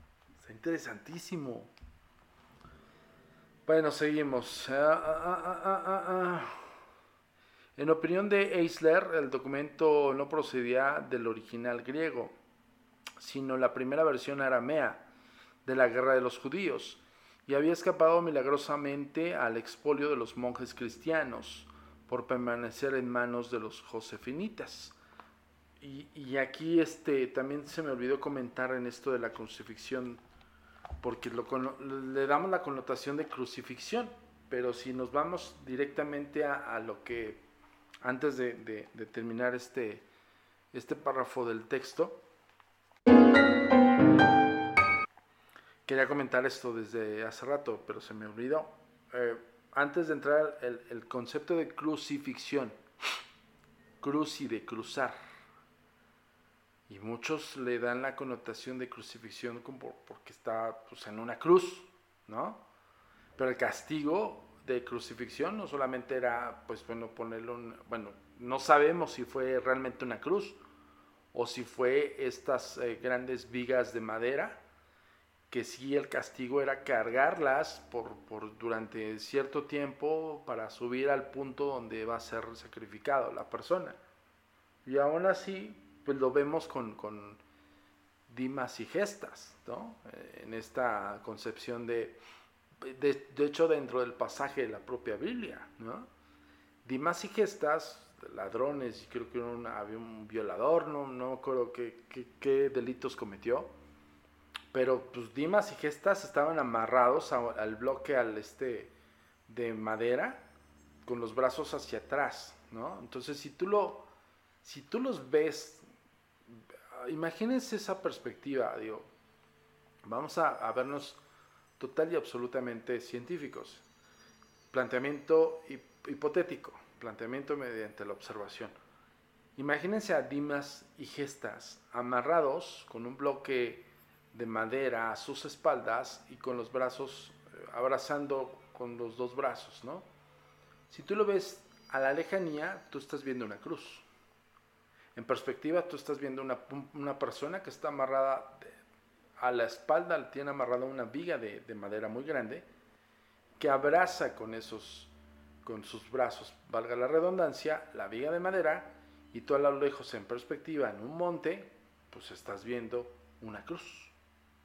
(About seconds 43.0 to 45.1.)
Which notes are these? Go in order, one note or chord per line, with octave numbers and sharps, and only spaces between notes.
A#3 B3 C#4 D#4 F4 G#4
C#5 F6 A#6 B6
B3 C5 G5
G#2 C3 D#3
A4 G5 G6
D#6 C#7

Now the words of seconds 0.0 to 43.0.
está interesantísimo. Bueno, seguimos. Ah, ah, ah, en opinión de Eisler, el documento no procedía del original griego, sino la primera versión aramea de la guerra de los judíos, y había escapado milagrosamente al expolio de los monjes cristianos por permanecer en manos de los josefinitas. Y, aquí este, también se me olvidó comentar en esto de la crucifixión, porque le damos la connotación de crucifixión, pero si nos vamos directamente a, lo que, antes de, terminar este, este párrafo del texto,